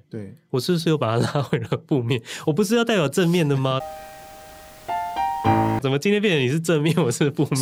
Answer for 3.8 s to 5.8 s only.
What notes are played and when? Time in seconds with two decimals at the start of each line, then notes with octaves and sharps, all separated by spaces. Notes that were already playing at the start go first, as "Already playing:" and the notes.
Already playing: D#5 G5
4.88 F5 A5
5.16 G5 A#5
5.44 A1 A2 G5 A#5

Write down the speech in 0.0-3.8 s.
对，我是不是又把它拉回了负面？我不是要代表正面的吗？